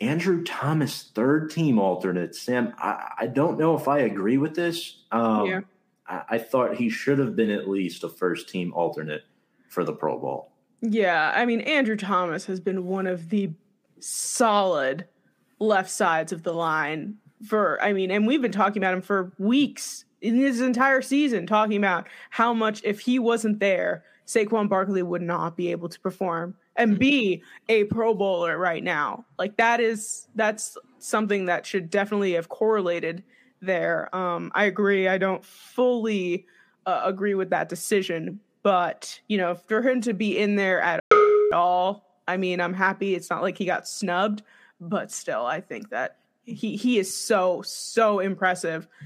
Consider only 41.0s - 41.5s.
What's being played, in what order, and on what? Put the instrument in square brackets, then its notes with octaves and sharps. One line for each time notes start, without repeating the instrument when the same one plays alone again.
[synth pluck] G#4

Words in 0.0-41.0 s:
Andrew Thomas, third team alternate. Sam, I, I don't know if I agree with this. Um, yeah. I, I thought he should have been at least a first team alternate for the Pro Bowl. Yeah, I mean Andrew Thomas has been one of the solid left sides of the line for I mean, and we've been talking about him for weeks in his entire season, talking about how much if he wasn't there, Saquon Barkley would not be able to perform and be a Pro Bowler right now. Like that is that's something that should definitely have correlated there. Um, I agree. I don't fully uh, agree with that decision, but you know, for him to be in there at